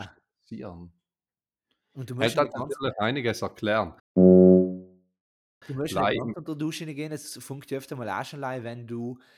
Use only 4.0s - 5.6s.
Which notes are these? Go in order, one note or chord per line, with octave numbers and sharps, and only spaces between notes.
F#2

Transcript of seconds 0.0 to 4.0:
Dusche rasieren. Und du musst, ganz, natürlich einiges erklären.